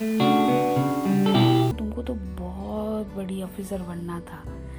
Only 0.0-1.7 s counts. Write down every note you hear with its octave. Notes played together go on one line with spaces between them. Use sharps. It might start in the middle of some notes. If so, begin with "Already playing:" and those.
Already playing: A3
C#3 D4 F#4
B3
C#3
G3
A4
B2 E4 G4